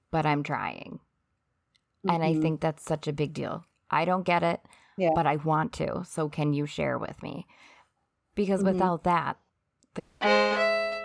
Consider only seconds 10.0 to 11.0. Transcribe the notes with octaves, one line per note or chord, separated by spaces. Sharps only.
G#3 C5
E5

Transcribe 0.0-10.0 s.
but I'm trying. Mm-hmm. And I mm-hmm. think that's such a big deal. I don't get it, yeah. but I want to. So can you share with me? Because mm-hmm. without that, the